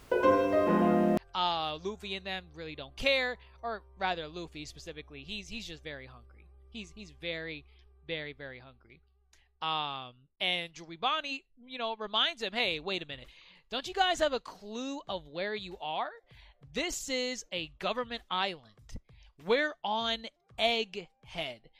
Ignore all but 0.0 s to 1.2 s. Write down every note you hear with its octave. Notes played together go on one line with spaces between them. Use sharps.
B4
G2 C5
D#5
F3 G#3 B3
F5